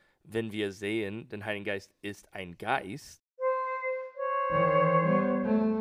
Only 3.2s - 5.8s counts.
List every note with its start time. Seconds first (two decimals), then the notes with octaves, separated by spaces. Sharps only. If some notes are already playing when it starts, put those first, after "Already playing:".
3.38 C5
4.16 C5 C#5
4.50 D#3 E3
5.03 G3 B3
5.44 A3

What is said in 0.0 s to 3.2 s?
wenn wir sehen, der Heilige Geist ist ein Geist.